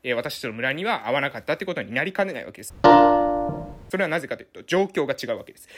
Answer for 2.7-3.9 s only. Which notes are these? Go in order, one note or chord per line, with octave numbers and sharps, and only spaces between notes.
D4 F4 A#4